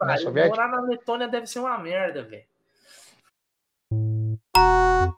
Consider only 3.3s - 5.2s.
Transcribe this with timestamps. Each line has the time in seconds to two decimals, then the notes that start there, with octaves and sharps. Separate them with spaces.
3.91 A2
4.55 E1 F#4 A#5
5.00 F2